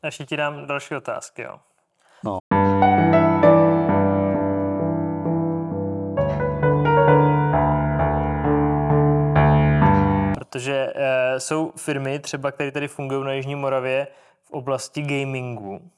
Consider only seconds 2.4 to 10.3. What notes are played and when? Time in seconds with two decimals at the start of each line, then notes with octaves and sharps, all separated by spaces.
2.51 G2
2.82 F#5
2.98 E3
3.13 E5
3.43 E3 D5
3.89 G2
4.34 G2
4.80 E3
5.25 E3
5.71 G2
6.17 D2 C#5
6.40 B4
6.62 D3 B4
6.85 A#4
6.97 C#5
7.07 D3 B4
7.53 D2
7.99 D2
8.44 D3
8.90 D3
9.36 D2
9.82 G2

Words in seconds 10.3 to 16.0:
Protože e, jsou firmy třeba, které tady fungují na Jižní Moravě v oblasti gamingu.